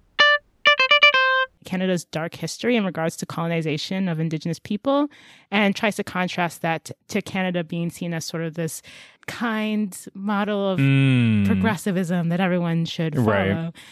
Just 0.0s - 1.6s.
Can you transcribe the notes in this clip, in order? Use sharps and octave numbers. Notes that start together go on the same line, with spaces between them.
D5
D5
C5
D5
D5
C5